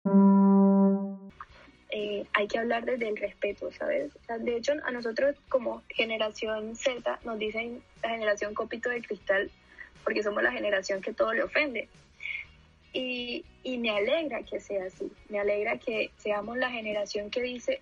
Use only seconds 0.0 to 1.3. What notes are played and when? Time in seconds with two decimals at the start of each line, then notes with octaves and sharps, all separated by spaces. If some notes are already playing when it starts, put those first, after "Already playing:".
0.05 G3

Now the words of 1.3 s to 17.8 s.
eh, hay que hablar desde el respeto, ¿sabes? de hecho, a nosotros como generación Z nos dicen la generación copito de cristal porque somos la generación que todo le ofende. Y, y me alegra que sea así, me alegra que seamos la generación que dice,